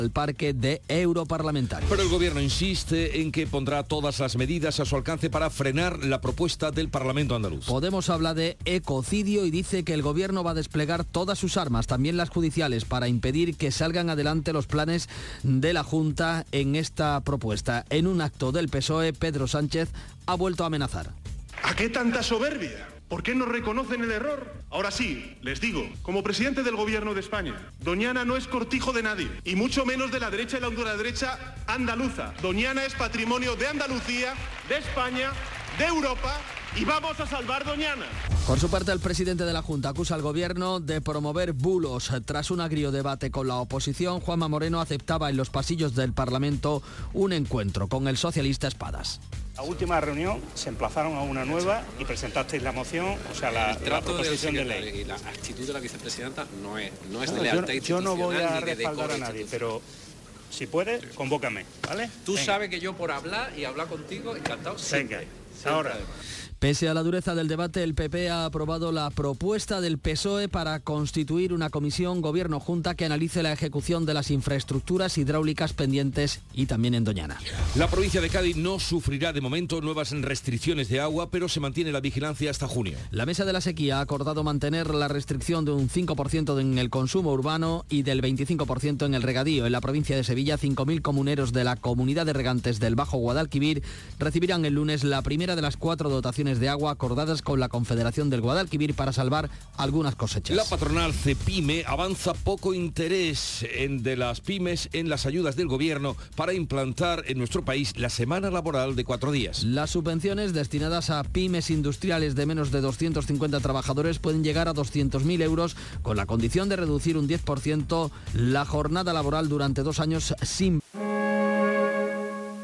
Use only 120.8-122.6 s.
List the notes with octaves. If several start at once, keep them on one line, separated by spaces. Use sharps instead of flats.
G#3 C#5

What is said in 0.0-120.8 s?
al parque de europarlamentarios. Pero el gobierno insiste en que pondrá todas las medidas a su alcance para frenar la propuesta del Parlamento andaluz. Podemos hablar de ecocidio y dice que el gobierno va a desplegar todas sus armas, también las judiciales, para impedir que salgan adelante los planes de la Junta en esta propuesta. En un acto del PSOE, Pedro Sánchez ha vuelto a amenazar. ¿A qué tanta soberbia? ¿Por qué no reconocen el error? Ahora sí, les digo, como presidente del gobierno de España, Doñana no es cortijo de nadie, y mucho menos de la derecha y la ultraderecha andaluza. Doñana es patrimonio de Andalucía, de España, de Europa y vamos a salvar Doñana. Por su parte, el presidente de la Junta acusa al gobierno de promover bulos. Tras un agrio debate con la oposición, Juanma Moreno aceptaba en los pasillos del Parlamento un encuentro con el socialista Espadas. La última reunión se emplazaron a una nueva y presentasteis la moción, o sea, la, proposición de, ley. Y la actitud de la vicepresidenta no es, no es de lealtad yo, yo no voy a respaldar a nadie, pero si puedes, convócame, ¿vale? Tú Venga. sabes que yo por hablar y hablar contigo, encantado. siempre. Venga, Siempre, ahora. Pese a la dureza del debate, el PP ha aprobado la propuesta del PSOE para constituir una comisión gobierno-junta que analice la ejecución de las infraestructuras hidráulicas pendientes y también en Doñana. La provincia de Cádiz no sufrirá de momento nuevas restricciones de agua, pero se mantiene la vigilancia hasta junio. La Mesa de la Sequía ha acordado mantener la restricción de un 5% en el consumo urbano y del 25% en el regadío. En la provincia de Sevilla, 5.000 comuneros de la Comunidad de Regantes del Bajo Guadalquivir recibirán el lunes la primera de las cuatro dotaciones de agua acordadas con la Confederación del Guadalquivir para salvar algunas cosechas. La patronal CEPIME avanza poco interés en de las pymes en las ayudas del gobierno para implantar en nuestro país la semana laboral de cuatro días. Las subvenciones destinadas a pymes industriales de menos de 250 trabajadores pueden llegar a 200.000 euros con la condición de reducir un 10% la jornada laboral durante dos años sin